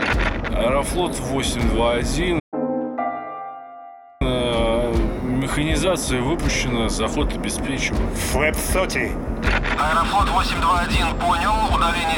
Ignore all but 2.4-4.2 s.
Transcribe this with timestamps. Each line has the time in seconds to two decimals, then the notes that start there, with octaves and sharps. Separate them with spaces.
2.53 D#3 B3 C4 A4 C5
2.98 F5 G5 D6 B6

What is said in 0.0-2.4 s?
Аэрофлот 821,